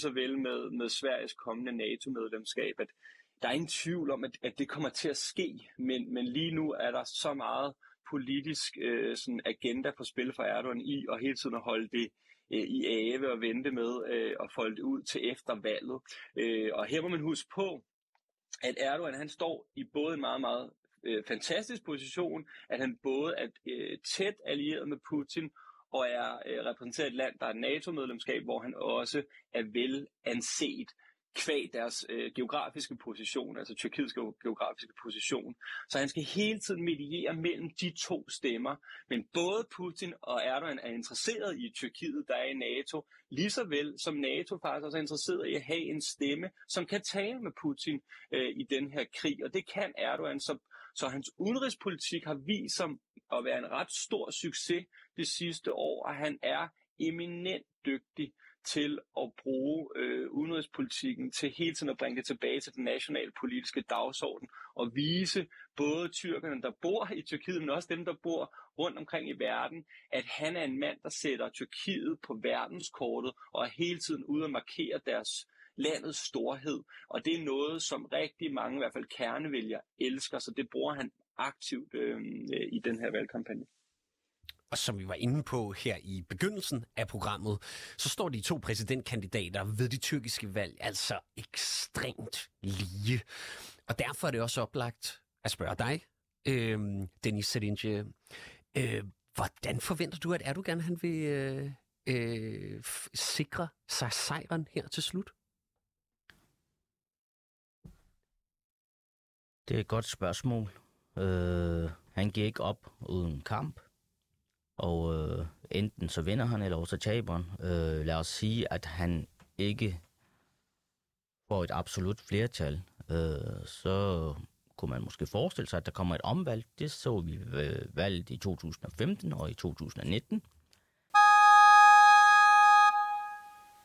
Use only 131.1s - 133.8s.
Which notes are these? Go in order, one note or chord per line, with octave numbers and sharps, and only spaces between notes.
G#5 D#6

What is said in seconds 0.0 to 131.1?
så vel med, med Sveriges kommende NATO-medlemskab, at der er ingen tvivl om, at, at det kommer til at ske, men, men lige nu er der så meget politisk øh, sådan agenda på spil for Erdogan i, og hele tiden at holde det øh, i ave og vente med øh, at folde det ud til efter valget. Øh, og her må man huske på, at Erdogan han står i både en meget, meget øh, fantastisk position, at han både er øh, tæt allieret med Putin og er øh, repræsenteret et land, der er NATO-medlemskab, hvor han også er vel anset kvæg deres øh, geografiske position, altså Tyrkiets geografiske position. Så han skal hele tiden mediere mellem de to stemmer. Men både Putin og Erdogan er interesseret i Tyrkiet, der er i NATO, lige så vel som NATO faktisk også er interesseret i at have en stemme, som kan tale med Putin øh, i den her krig. Og det kan Erdogan, så, så hans udenrigspolitik har vist sig at være en ret stor succes det sidste år, og han er eminent dygtig til at bruge øh, udenrigspolitikken til hele tiden at bringe det tilbage til den nationale politiske dagsorden og vise både tyrkerne, der bor i Tyrkiet, men også dem, der bor rundt omkring i verden, at han er en mand, der sætter Tyrkiet på verdenskortet og er hele tiden ude at markere deres landets storhed. Og det er noget, som rigtig mange, i hvert fald kernevælger, elsker, så det bruger han aktivt øh, øh i den her valgkampagne. Og som vi var inde på her i begyndelsen af programmet, så står de to præsidentkandidater ved de tyrkiske valg altså ekstremt lige. Og derfor er det også oplagt at spørge dig, øh, Denis Sedinje, øh, hvordan forventer du, at Erdogan han vil øh, øh, sikre sig sejren her til slut? Det er et godt spørgsmål. Øh, han gik op uden kamp. Og øh, enten så vinder han, eller også taber han. Øh, lad os sige, at han ikke får et absolut flertal. Øh, så kunne man måske forestille sig, at der kommer et omvalg. Det så vi ved valget i 2015 og i 2019.